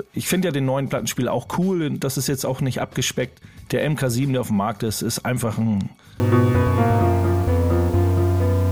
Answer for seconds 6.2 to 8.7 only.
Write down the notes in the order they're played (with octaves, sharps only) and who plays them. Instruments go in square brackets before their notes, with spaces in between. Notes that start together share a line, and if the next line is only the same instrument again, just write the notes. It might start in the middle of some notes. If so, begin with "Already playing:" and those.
Already playing: [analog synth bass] G#2 [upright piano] B2
[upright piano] B2
[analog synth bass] F#2 [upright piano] B4
[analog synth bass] F#2
[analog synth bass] G#2 [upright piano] A#3
[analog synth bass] G#2
[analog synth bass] F#2 [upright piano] F3
[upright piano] F3
[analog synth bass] F2 [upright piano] B3
[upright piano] F3
[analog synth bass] F#2 [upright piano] F4
[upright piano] F3
B3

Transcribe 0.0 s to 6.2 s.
ich finde ja den neuen Plattenspiel auch cool. Das ist jetzt auch nicht abgespeckt. Der MK7, der auf dem Markt ist, ist einfach ein,